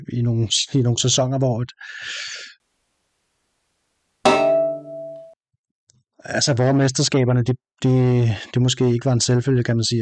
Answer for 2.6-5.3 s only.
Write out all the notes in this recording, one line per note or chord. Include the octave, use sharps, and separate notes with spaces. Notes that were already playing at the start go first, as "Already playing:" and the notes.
D3 D#4 G4 E5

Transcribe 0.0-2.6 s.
i, nogle, i nogle sæsoner, hvor et,